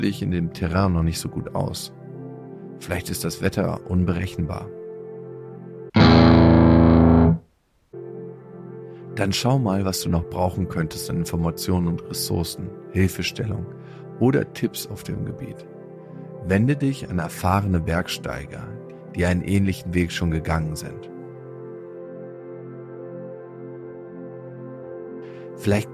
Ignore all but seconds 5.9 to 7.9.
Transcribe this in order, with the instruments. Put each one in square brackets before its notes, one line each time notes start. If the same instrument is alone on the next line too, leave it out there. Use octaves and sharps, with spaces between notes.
[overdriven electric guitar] E2 A2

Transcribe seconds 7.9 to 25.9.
Dann schau mal, was du noch brauchen könntest an Informationen und Ressourcen, Hilfestellung oder Tipps auf dem Gebiet. Wende dich an erfahrene Bergsteiger, die einen ähnlichen Weg schon gegangen sind. Vielleicht